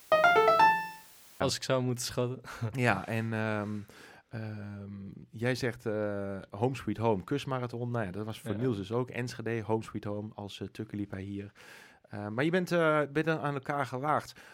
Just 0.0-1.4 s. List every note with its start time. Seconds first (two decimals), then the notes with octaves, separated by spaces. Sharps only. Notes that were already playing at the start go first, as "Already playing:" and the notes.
0.12 D#5
0.24 F5
0.36 A4
0.48 E5
0.59 A5